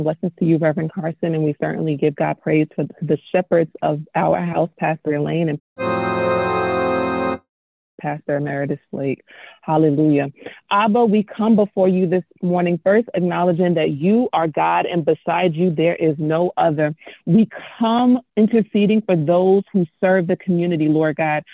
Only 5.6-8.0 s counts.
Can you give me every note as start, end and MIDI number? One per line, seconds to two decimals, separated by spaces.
5.79 7.34 41
5.79 7.34 45
5.79 7.34 54
5.79 7.34 60
5.79 7.34 72
5.79 7.34 87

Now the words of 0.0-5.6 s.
Blessings to you, Reverend Carson. And we certainly give God praise for the shepherds of our house, Pastor Elaine and